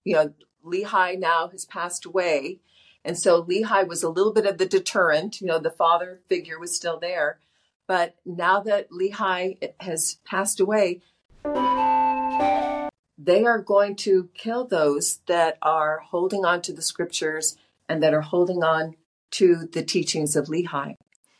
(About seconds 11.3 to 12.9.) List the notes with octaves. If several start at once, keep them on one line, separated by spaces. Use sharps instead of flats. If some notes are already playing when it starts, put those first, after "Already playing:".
D4
C4 B5
A5
A5
D4 G5
E5
F#5